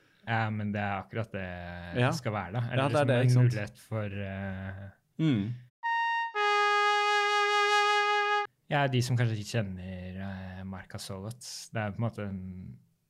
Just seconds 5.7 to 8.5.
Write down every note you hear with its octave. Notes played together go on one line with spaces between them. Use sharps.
A#5
G#4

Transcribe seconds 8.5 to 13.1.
ja, de som kanskje ikke kjenner uh, Marka så godt. Det er på en måte en,